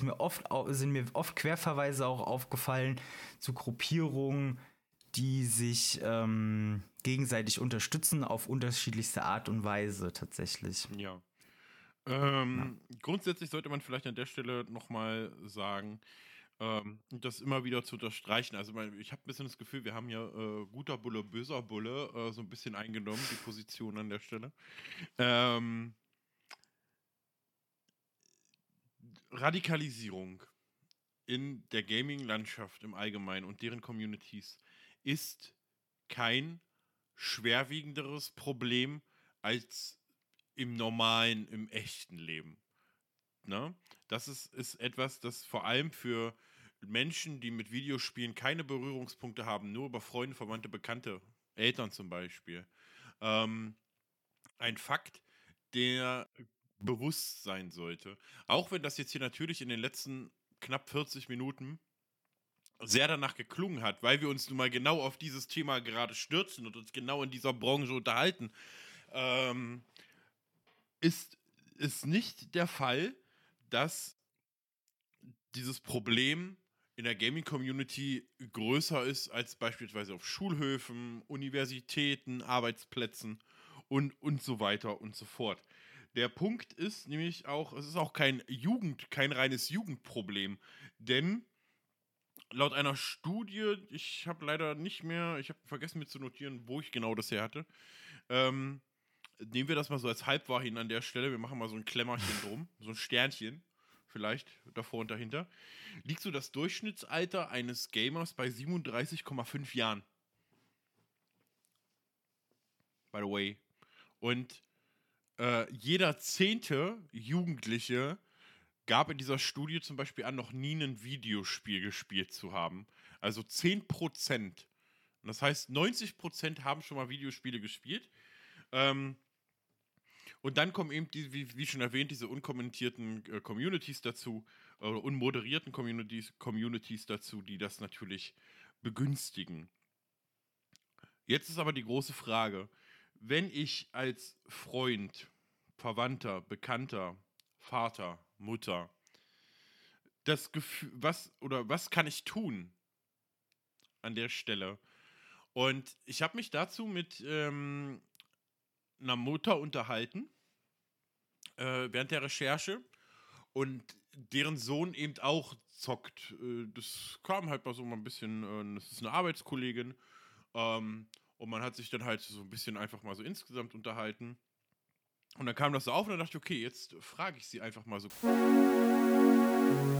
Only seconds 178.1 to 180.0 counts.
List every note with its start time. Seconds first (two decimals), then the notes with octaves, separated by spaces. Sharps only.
178.23 A#3 C#4 F#4
179.69 C#3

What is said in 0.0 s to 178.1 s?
mir oft, sind mir oft Querverweise auch aufgefallen zu Gruppierungen, die sich ähm, gegenseitig unterstützen auf unterschiedlichste Art und Weise tatsächlich. Ja. Ähm, ja. Grundsätzlich sollte man vielleicht an der Stelle nochmal sagen, ähm, das immer wieder zu unterstreichen. Also ich habe ein bisschen das Gefühl, wir haben ja äh, guter Bulle, böser Bulle äh, so ein bisschen eingenommen, die Position an der Stelle. Ähm, Radikalisierung in der Gaming-Landschaft im Allgemeinen und deren Communities ist kein schwerwiegenderes Problem als im normalen, im echten Leben. Ne? Das ist, ist etwas, das vor allem für Menschen, die mit Videospielen keine Berührungspunkte haben, nur über Freunde, Verwandte, Bekannte, Eltern zum Beispiel, ähm, ein Fakt, der bewusst sein sollte. Auch wenn das jetzt hier natürlich in den letzten knapp 40 Minuten sehr danach geklungen hat, weil wir uns nun mal genau auf dieses Thema gerade stürzen und uns genau in dieser Branche unterhalten, ähm, ist es nicht der Fall, dass dieses Problem in der Gaming-Community größer ist als beispielsweise auf Schulhöfen, Universitäten, Arbeitsplätzen und, und so weiter und so fort. Der Punkt ist nämlich auch, es ist auch kein Jugend, kein reines Jugendproblem, denn laut einer Studie, ich habe leider nicht mehr, ich habe vergessen mir zu notieren, wo ich genau das her hatte. Ähm, nehmen wir das mal so als Halbwahr hin an der Stelle. Wir machen mal so ein Klemmerchen drum, so ein Sternchen vielleicht davor und dahinter. Liegt so das Durchschnittsalter eines Gamers bei 37,5 Jahren. By the way. Und äh, jeder zehnte Jugendliche gab in dieser Studie zum Beispiel an, noch nie ein Videospiel gespielt zu haben. Also 10 Prozent. Das heißt, 90 Prozent haben schon mal Videospiele gespielt. Ähm, und dann kommen eben, die, wie, wie, schon erwähnt, diese unkommentierten äh, Communities dazu, äh, unmoderierten Communities, Communities dazu, die das natürlich begünstigen. Jetzt ist aber die große Frage, wenn ich als Freund, Verwandter, Bekannter, Vater, Mutter das Gefühl, was oder was kann ich tun an der Stelle? Und ich habe mich dazu mit ähm, einer Mutter unterhalten äh, während der Recherche und deren Sohn eben auch zockt. Äh, das kam halt mal so mal ein bisschen, äh, das ist eine Arbeitskollegin ähm, und man hat sich dann halt so ein bisschen einfach mal so insgesamt unterhalten. Und dann kam das so auf und dann dachte ich, okay, jetzt frage ich sie einfach mal so